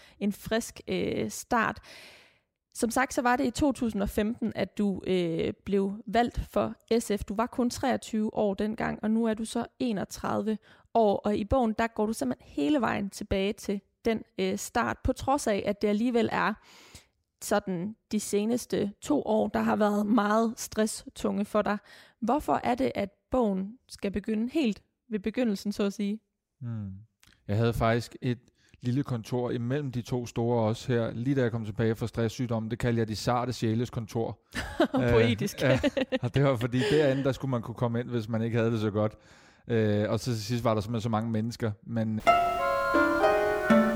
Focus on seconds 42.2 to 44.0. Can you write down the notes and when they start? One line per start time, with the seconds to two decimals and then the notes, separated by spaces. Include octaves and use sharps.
42.27 G2 F#4 E5 F5 E6
42.59 C#5 E5 C6 F6
42.94 D4 E4
43.20 F4 F#4 G#4 D#5 G5
43.70 A3 D5